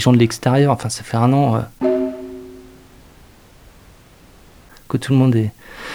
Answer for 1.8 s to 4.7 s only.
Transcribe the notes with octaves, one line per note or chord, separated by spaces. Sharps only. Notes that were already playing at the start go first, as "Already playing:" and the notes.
C4 F#4 D#5